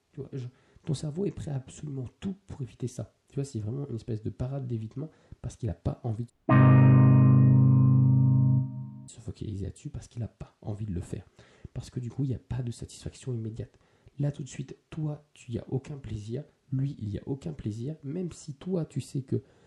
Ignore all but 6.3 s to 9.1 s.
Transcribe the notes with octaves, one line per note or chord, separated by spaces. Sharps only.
G#2 C3 D#4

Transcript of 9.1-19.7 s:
se focaliser là-dessus, parce qu'il n'a pas envie de le faire. Parce que du coup, il n'y a pas de satisfaction immédiate. Là, tout de suite, toi, tu n'y as aucun plaisir. Lui, il n'y a aucun plaisir. Même si toi, tu sais que,